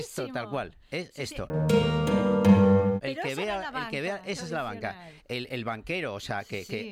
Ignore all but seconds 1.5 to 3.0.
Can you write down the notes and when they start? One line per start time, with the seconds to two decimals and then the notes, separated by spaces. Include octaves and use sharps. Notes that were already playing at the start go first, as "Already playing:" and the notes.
Already playing: D#2
1.69 A#3
2.07 G2
2.45 G2